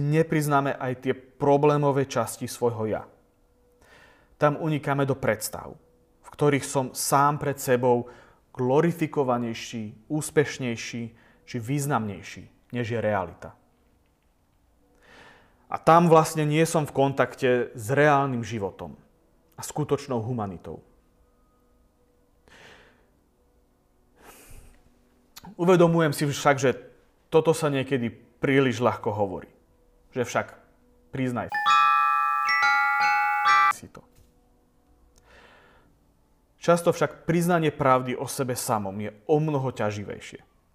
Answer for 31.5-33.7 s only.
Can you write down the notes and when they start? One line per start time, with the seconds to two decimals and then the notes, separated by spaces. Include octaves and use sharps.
31.52 G#5 A6
31.66 D6 E6 G#6 A#6 D#7
32.45 B6 C#7 E7
32.62 G#5 F6 C#7
33.00 G#5 F#6 C#7 E7
33.45 D6 E6 G6 A6 B6 D7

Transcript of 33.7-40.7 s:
si to. Často však priznanie pravdy o sebe samom je o mnoho ťaživejšie